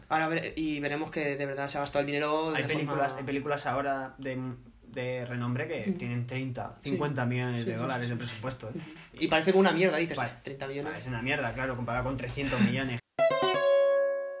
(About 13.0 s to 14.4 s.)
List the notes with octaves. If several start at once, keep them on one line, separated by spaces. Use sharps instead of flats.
E5
C5
F#4
C#5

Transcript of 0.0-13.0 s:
Ahora ver- y veremos que de verdad se ha gastado el dinero. de Hay películas, forma- hay películas ahora de, de renombre que tienen 30, 50 millones de sí, dólares de presupuesto. ¿eh? Y parece como una mierda, dices, Vale. 30 millones. Es una mierda, claro, comparado con 300 millones.